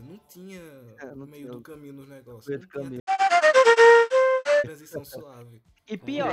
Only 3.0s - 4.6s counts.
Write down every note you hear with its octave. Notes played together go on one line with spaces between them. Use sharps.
G5
G5
F5
D#5
C5
A#4
A#4
C5
D5